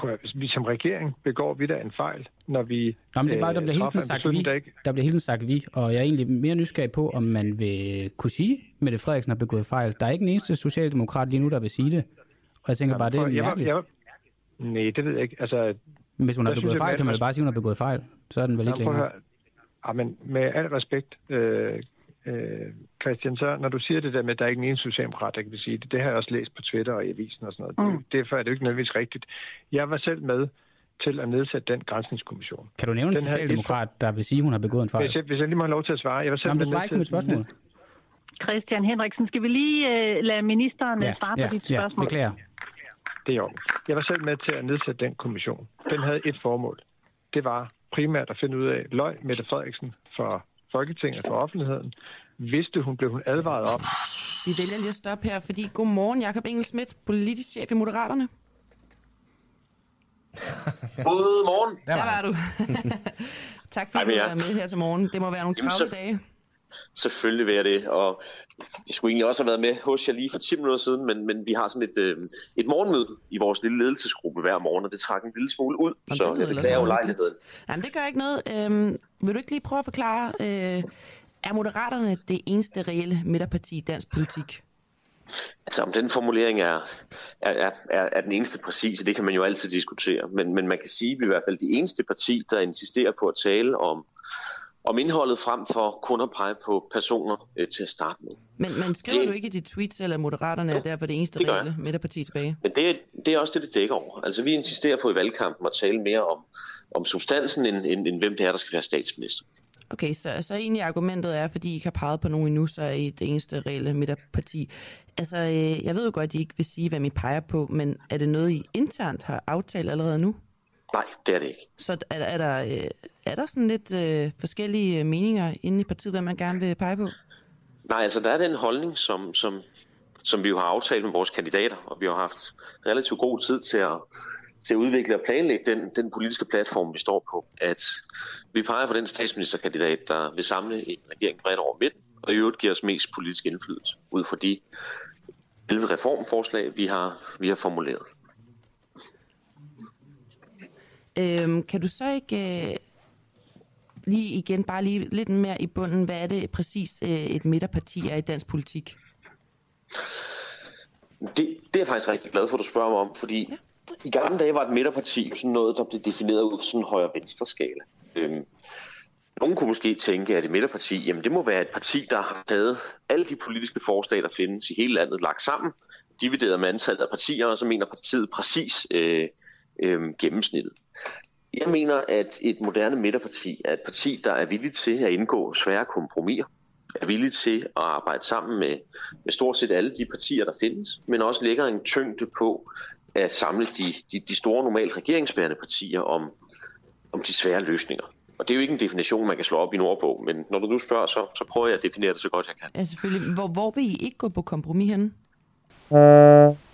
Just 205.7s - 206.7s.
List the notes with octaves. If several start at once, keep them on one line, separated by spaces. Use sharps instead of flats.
D3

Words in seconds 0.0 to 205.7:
at- vi som regering begår vi da en fejl, når vi Nå, men det er bare, der øh, bliver hele tiden en sagt vi. der ikke Der bliver hele tiden sagt vi, og jeg er egentlig mere nysgerrig på, om man vil kunne sige, at Mette Frederiksen har begået fejl. Der er ikke en eneste socialdemokrat lige nu, der vil sige det. Og jeg tænker Jamen, bare, det er jeg mærkeligt. jeg var- Nej, det ved jeg ikke. Altså, Hvis hun har jeg synes, begået fejl, kan man bare sige, hun har begået fejl. Så er den vel ikke længere. høre. Ja, men med al respekt, øh, øh, Christian, så når du siger det der med, at der er ikke en socialdemokrat, der kan sige det, det har jeg også læst på Twitter og i avisen og sådan noget. Mm. Derfor er det jo ikke nødvendigvis rigtigt. Jeg var selv med til at nedsætte den grænsningskommission. Kan du nævne en Den havde socialdemokrat, der vil sige, at hun har begået en fejl? Hvis jeg, hvis jeg lige må have lov til at svare. Jeg var selv Nå, men du med svarer ikke på mit til- spørgsmål. Christian Henriksen, skal vi lige øh, lade ministeren ja, svare på dit spørgsmål? beklager. Det er jo. Jeg var selv med til at nedsætte den kommission. Den havde et formål. Det var primært at finde ud af, løg Mette Frederiksen for Folketinget, for offentligheden. Vidste hun, blev hun advaret om, Vi vælger lige at stoppe her, fordi godmorgen, Jakob Engel Schmidt, politisk chef i Moderaterne. Godmorgen. Der var du. tak fordi Hej du med var med her til morgen. Det må være nogle travle dage. Selvfølgelig vil jeg det, og jeg skulle egentlig også have været med hos jer lige for 10 minutter siden, men, men vi har sådan et, øh, et morgenmøde i vores lille ledelsesgruppe hver morgen, og det trak en lille smule ud, så det lyder jeg beklager jo lejligheden. Jamen, det gør ikke noget. Øhm, vil du ikke lige prøve at forklare, øh, er Moderaterne det eneste reelle midterparti i dansk politik? Altså om den formulering er, er, er, er, er den eneste præcise, det kan man jo altid diskutere, men, men man kan sige, at vi er i hvert fald det eneste parti, der insisterer på at tale om, om indholdet frem for kun at pege på personer øh, til at starte med. Men, men skriver Det- du ikke i dit tweets, eller Moderaterne er derfor det eneste det reelle midterparti tilbage? Men det, det er også det, det dækker over. Altså vi insisterer på i valgkampen at tale mere om, om substansen, end, end, end hvem det er, der skal være statsminister. Okay, så, så egentlig argumentet er, fordi I ikke har peget på nogen endnu, så er I det eneste reelle midterparti. Altså, øh, jeg ved jo godt, at I ikke vil sige, hvem I peger på, men er det noget, I internt har aftalt allerede nu? Nej, det er det ikke. Så er, er, der, øh, er der sådan lidt øh, forskellige meninger inde i partiet, hvad man gerne vil pege på? Nej, altså der er den holdning, som, som, som vi jo har aftalt med vores kandidater, og vi har haft relativt god tid til at, til at udvikle og planlægge den, den politiske platform, vi står på. At vi peger på den statsministerkandidat, der vil samle en regering bredt over midten, og i øvrigt giver os mest politisk indflydelse ud fra de 11 reformforslag, vi har, vi har formuleret. Øhm, kan du så ikke øh, lige igen, bare lige lidt mere i bunden, hvad er det præcis øh, et midterparti er i dansk politik? Det, det er jeg faktisk rigtig glad for, at du spørger mig om, fordi I gamle dage var et midterparti sådan noget, der blev defineret ud fra sådan en højre-venstre skala. Øhm, nogen kunne måske tænke, at et midterparti, jamen det må være et parti, der har taget alle de politiske forslag, der findes i hele landet, lagt sammen, divideret med antallet af partier, og så mener partiet præcis øh, øh, gennemsnittet. Jeg mener, at et moderne midterparti er et parti, der er villigt til at indgå svære kompromiser, er villig til at arbejde sammen med, med stort set alle de partier, der findes, men også lægger en tyngde på at samle de, de, de store normalt regeringsbærende partier om, om de svære løsninger. Og det er jo ikke en definition, man kan slå op i en ordbog, men når du nu spørger, så, så prøver jeg at definere det så godt jeg kan. Ja, selvfølgelig. Hvor, hvor vil I ikke gå på kompromis henne?